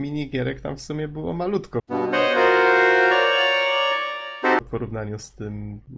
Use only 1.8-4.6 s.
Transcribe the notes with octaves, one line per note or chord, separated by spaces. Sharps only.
G2 B2 B3
C5 C#5 D#5 F#5
F4 F#4 A#4 C5
C#5 D5 A#5 C#6
C4 D#4 F#4 G4 A4 C5